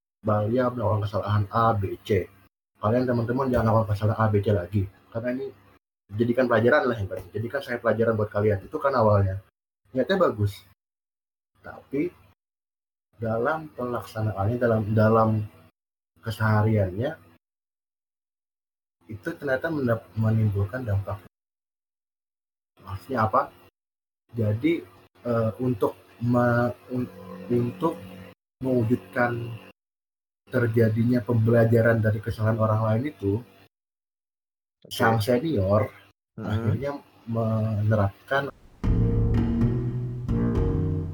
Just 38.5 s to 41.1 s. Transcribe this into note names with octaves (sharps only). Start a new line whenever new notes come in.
D1 A#1
A#3 E4
B2
A#1
F#2 D#3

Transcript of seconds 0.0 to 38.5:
Balia melakukan kesalahan A, B, C. Kalian teman-teman jangan melakukan kesalahan A, B, C lagi. Karena ini jadikan pelajaran lah yang Jadikan saya pelajaran buat kalian. Itu kan awalnya. Niatnya bagus. Tapi dalam pelaksanaannya, dalam dalam kesehariannya, itu ternyata menimbulkan dampak. Maksudnya apa? Jadi uh, untuk me, un, untuk mewujudkan terjadinya pembelajaran dari kesalahan orang lain itu okay. sang senior hmm. akhirnya menerapkan